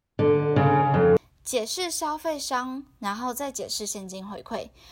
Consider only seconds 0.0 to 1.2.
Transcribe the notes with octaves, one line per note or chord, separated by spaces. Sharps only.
D3
C#3
F2